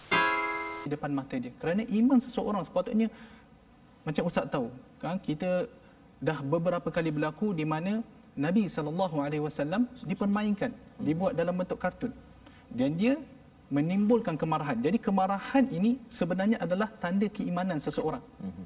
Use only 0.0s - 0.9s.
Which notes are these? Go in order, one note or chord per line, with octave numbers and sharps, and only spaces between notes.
E4 G#4 C5 C#5 F5